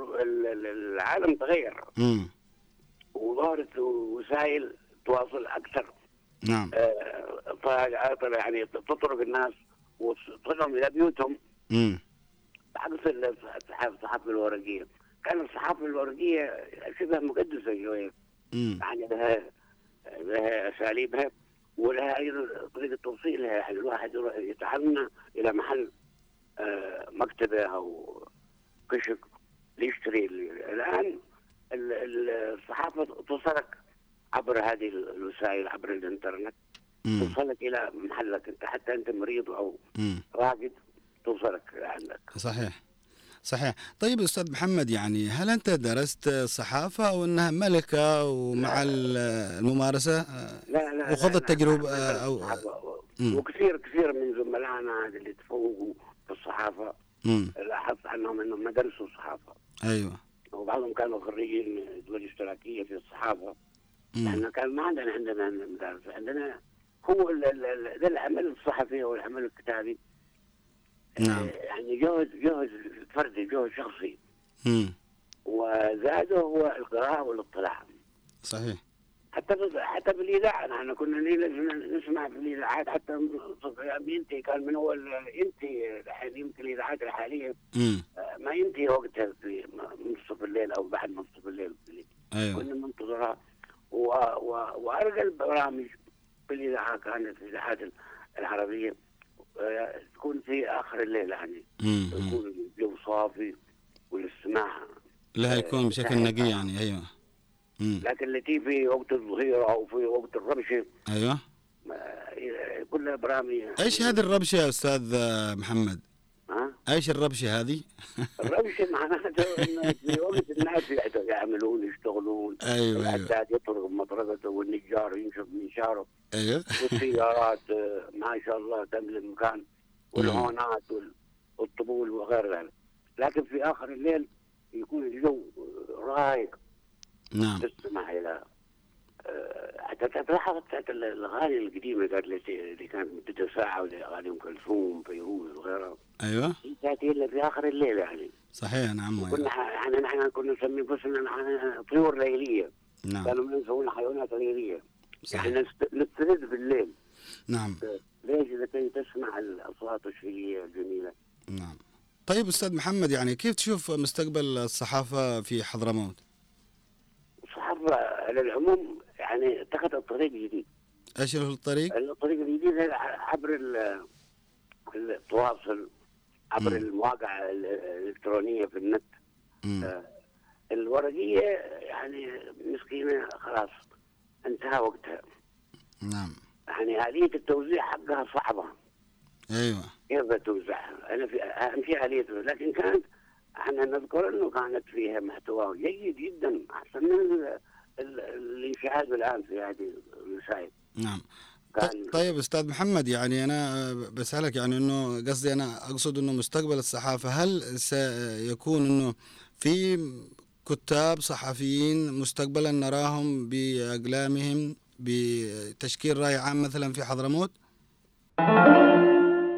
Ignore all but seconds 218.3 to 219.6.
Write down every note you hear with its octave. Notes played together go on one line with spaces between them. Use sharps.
E3
A3
F3
D4
F4